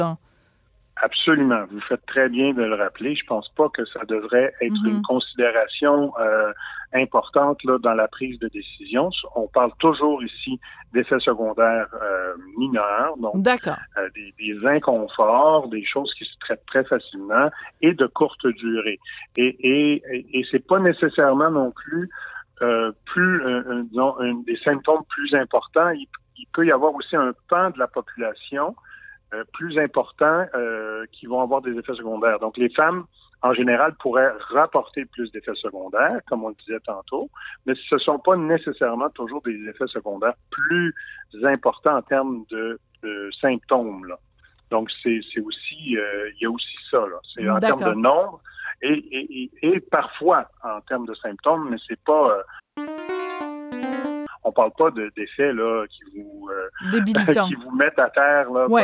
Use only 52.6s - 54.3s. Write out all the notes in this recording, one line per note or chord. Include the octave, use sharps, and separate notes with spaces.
D4
D#4
F4
F#4
F4
F4
D4
B3
C4
C#4
D4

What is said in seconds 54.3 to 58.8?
on parle pas d'effets là qui vous euh, qui vous mettent à terre là,